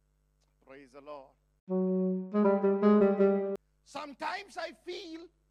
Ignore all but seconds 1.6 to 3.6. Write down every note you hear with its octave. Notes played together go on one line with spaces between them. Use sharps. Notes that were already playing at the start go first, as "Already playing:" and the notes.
F#3
G#3
G3
G3
G#3
G3
G3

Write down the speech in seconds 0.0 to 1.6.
Praise the Lord.